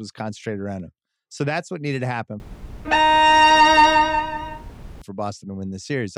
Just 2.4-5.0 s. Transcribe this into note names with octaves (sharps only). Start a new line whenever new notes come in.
D#4 A#5